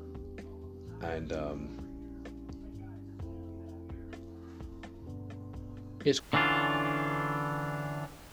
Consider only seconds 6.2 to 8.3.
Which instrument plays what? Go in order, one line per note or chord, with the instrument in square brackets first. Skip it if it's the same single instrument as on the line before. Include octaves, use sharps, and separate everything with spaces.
[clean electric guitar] D3 E3 C#4 D4 F4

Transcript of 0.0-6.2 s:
And um, it's